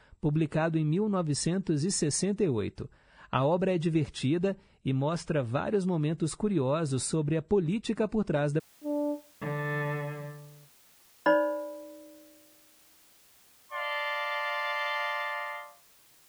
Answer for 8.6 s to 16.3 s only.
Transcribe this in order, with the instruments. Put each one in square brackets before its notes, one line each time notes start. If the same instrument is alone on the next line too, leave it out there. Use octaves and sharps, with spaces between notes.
[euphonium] D4
[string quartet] D3
[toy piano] D#4 C5 D5 B5
[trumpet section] D5 D#5 F5 A5 C6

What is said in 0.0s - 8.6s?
publicado em 1968. A obra é divertida e mostra vários momentos curiosos sobre a política por trás da